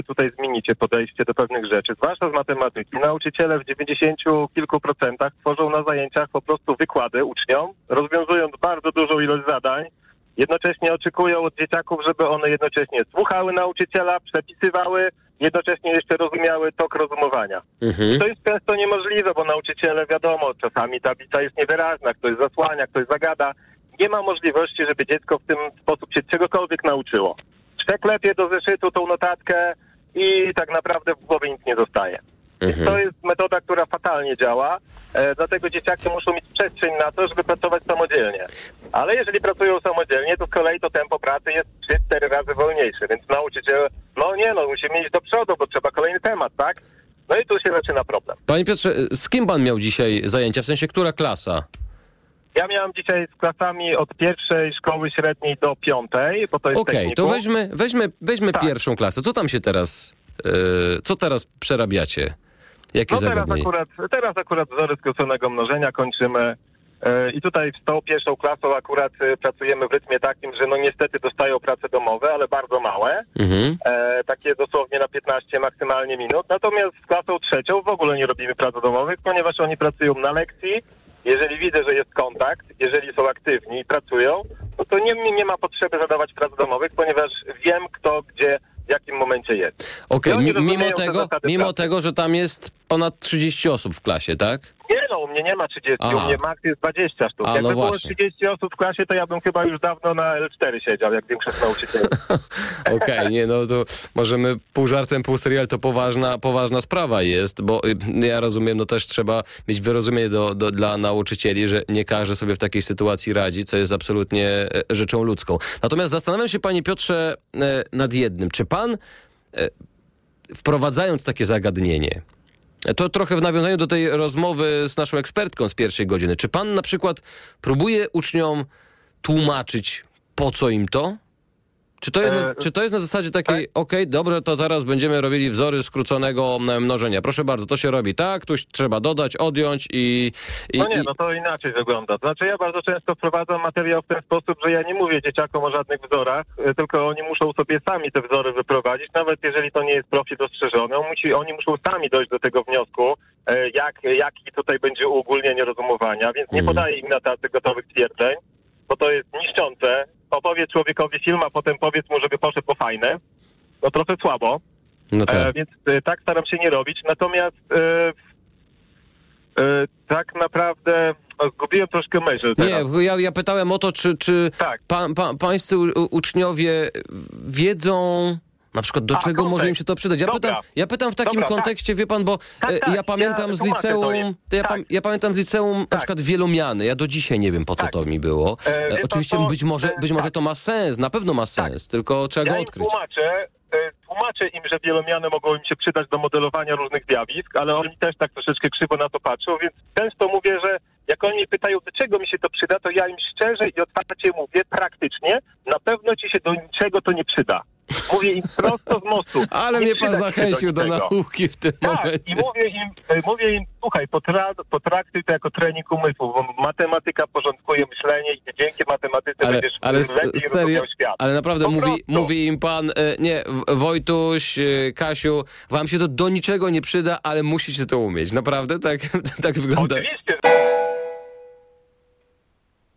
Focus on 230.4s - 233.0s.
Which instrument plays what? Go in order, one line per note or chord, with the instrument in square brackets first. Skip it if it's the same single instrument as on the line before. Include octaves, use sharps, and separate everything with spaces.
[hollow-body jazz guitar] B4 D5 E5 G5 G#5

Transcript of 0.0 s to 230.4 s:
tutaj zmienicie podejście do pewnych rzeczy, zwłaszcza z matematyki. Nauczyciele w 90 kilku procentach tworzą na zajęciach po prostu wykłady uczniom, rozwiązując bardzo dużą ilość zadań, jednocześnie oczekują od dzieciaków, żeby one jednocześnie słuchały nauczyciela, przepisywały, jednocześnie jeszcze rozumiały tok rozumowania. Mhm. To jest często niemożliwe, bo nauczyciele, wiadomo, czasami tablica jest niewyraźna, ktoś zasłania, ktoś zagada. Nie ma możliwości, żeby dziecko w tym sposób się czegokolwiek nauczyło. Przeklepie do zeszytu tą notatkę i tak naprawdę w głowie nic nie zostaje. Mhm. To jest metoda, która fatalnie działa, e, dlatego dzieciaki muszą mieć przestrzeń na to, żeby pracować samodzielnie. Ale jeżeli pracują samodzielnie, to z kolei to tempo pracy jest 3-4 razy wolniejsze, więc nauczyciel, no nie no, musimy iść do przodu, bo trzeba kolejny temat, tak? No i tu się zaczyna problem. Panie Piotrze, z kim pan miał dzisiaj zajęcia? W sensie, która klasa? Ja miałam dzisiaj z klasami od pierwszej szkoły średniej do piątej, bo to jest Okej, to technikum. weźmy, weźmy, weźmy pierwszą klasę. Co tam się teraz, yy, co teraz przerabiacie? Jakie No teraz akurat, teraz akurat wzory skróconego mnożenia kończymy. E, I tutaj z tą pierwszą klasą akurat e, pracujemy w rytmie takim, że no niestety dostają prace domowe, ale bardzo małe. Mhm. E, takie dosłownie na 15 maksymalnie minut. Natomiast z klasą trzecią w ogóle nie robimy prac domowych, ponieważ oni pracują na lekcji. Jeżeli widzę, że jest kontakt, jeżeli są aktywni i pracują, no to nie, nie ma potrzeby zadawać prac domowych, ponieważ wiem kto, gdzie, w jakim momencie jest. Okej, mi, mimo, tego, mimo pracy. tego, że tam jest ponad 30 osób w klasie, tak? Nie no, u mnie nie ma 30, Aha. u mnie max jest 20 sztuk. A, Jakby no było właśnie. 30 osób w klasie, to ja bym chyba już dawno na L4 siedział, jak większość nauczycieli. Okej, nie, no to możemy pół żartem, pół serial, to poważna, poważna sprawa jest, bo y, ja rozumiem, no też trzeba mieć wyrozumienie do, do, dla nauczycieli, że nie każdy sobie w takiej sytuacji radzi, co jest absolutnie e, rzeczą ludzką. Natomiast zastanawiam się, panie Piotrze, e, nad jednym. Czy pan, e, wprowadzając takie zagadnienie, to trochę w nawiązaniu do tej rozmowy z naszą ekspertką z pierwszej godziny. Czy pan na przykład próbuje uczniom tłumaczyć, po co im to? Czy to jest, na, E, czy to jest na zasadzie takiej, okej, dobrze, to teraz będziemy robili wzory skróconego m, mnożenia. Proszę bardzo, to się robi tak, tu trzeba dodać, odjąć i... i No nie, no to inaczej wygląda. Znaczy ja bardzo często wprowadzam materiał w ten sposób, że ja nie mówię dzieciakom o żadnych wzorach, e, tylko oni muszą sobie sami te wzory wyprowadzić, nawet jeżeli to nie jest profil dostrzeżony. On musi, oni muszą sami dojść do tego wniosku, e, jak, jaki tutaj będzie uogólnienie rozumowania, więc nie podaję im na tacy gotowych twierdzeń, bo to jest niszczące. Opowiedz człowiekowi film, a potem powiedz mu, żeby poszedł po fajne. No trochę słabo. No tak. E, więc e, tak staram się nie robić. Natomiast e, e, tak naprawdę o, zgubiłem troszkę myśl teraz. Nie, ja, ja pytałem o to, czy, czy Tak. pa, pa, pańscy u- uczniowie wiedzą na przykład do A, czego może im się to przydać. Ja, Dobra. pytam, ja pytam w takim Dobra, tak. kontekście, wie pan, bo Tak, e, tak, ja pamiętam ja z liceum, ja, Tak. pam, ja pamiętam z liceum na przykład wielomiany. Ja do dzisiaj nie wiem, po co to mi było. E, E, oczywiście być może, E, być może to ma sens, na pewno ma sens, tylko trzeba go odkryć. tłumaczę, tłumaczę im, że wielomiany mogą im się przydać do modelowania różnych zjawisk, ale oni też tak troszeczkę krzywo na to patrzą, więc często mówię, że jak oni mnie pytają, do czego mi się to przyda, to ja im szczerze i otwarcie mówię, praktycznie, na pewno ci się do niczego to nie przyda. Mówię im prosto z mostu. Ale nie mnie pan zachęcił do nauki w tym Tak, momencie. i mówię im, e, mówię im, słuchaj, potra, potraktuj to jako trening umysłu, bo matematyka porządkuje myślenie i dzięki matematyce Ale, będziesz ale lepiej serio, świat. ale naprawdę Po mówi, mówi im pan, e, nie, Wojtuś, e, Kasiu, wam się to do niczego nie przyda, ale musicie to umieć. Naprawdę tak, tak wygląda. Oczywiście,